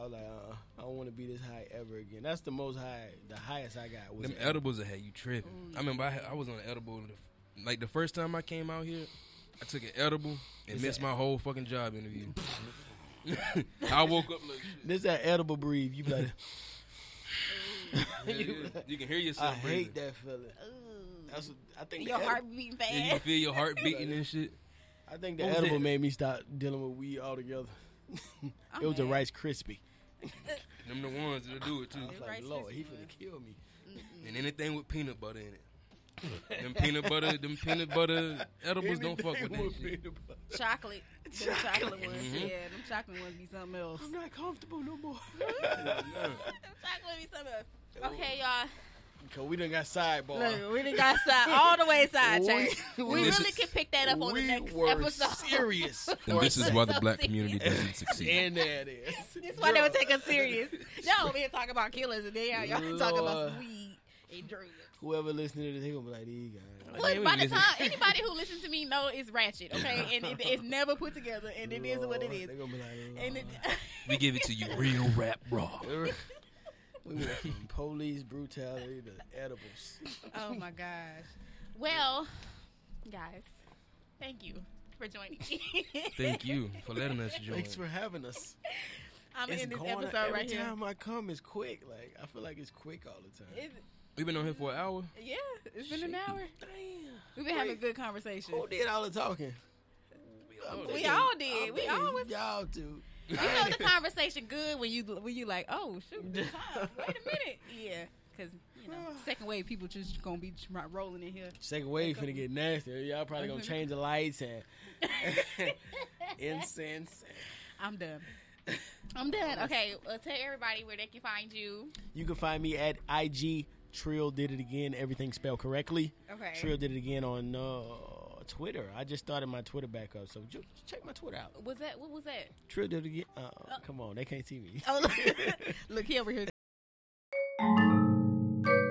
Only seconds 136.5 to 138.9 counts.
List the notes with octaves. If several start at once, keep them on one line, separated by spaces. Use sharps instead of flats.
C#5
G#2 F#3 G#3 A3
A2 D#4 A6
C3
B4 C#5 D6 G6